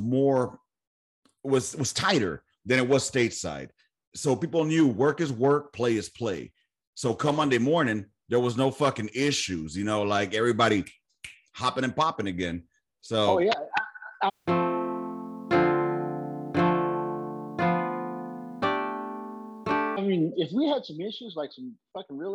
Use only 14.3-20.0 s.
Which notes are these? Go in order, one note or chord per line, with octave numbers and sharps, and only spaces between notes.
F3 A3 C4
D3 F3 C4 F4
D3 F3 A3
F3 B3 F4
A3 D4 G4 D5
A3 D4 G4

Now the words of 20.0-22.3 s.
I mean, if we had some issues, like some fucking real